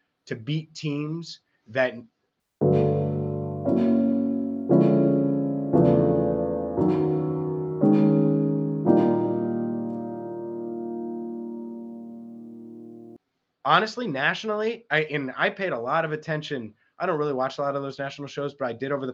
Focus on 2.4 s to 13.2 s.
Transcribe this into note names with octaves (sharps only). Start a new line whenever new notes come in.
G2 D3 F#3 A3
F#3 A#3 C#4 E4
D3 F3 G#3 C#4 E4
E2 C#3 F3 A3 D4
F#2 D#3 F#3
D#3 G#3 C#4
A#2 G3 A#3 D#4 G4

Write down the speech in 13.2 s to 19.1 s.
honestly nationally i and i paid a lot of attention. I don't really watch a lot of those national shows but i did over the